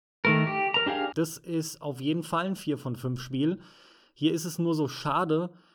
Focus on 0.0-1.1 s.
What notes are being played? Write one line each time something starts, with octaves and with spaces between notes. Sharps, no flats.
D#3 A3 A#4
G4
A#4 A#5
D4 G4 G#4 F5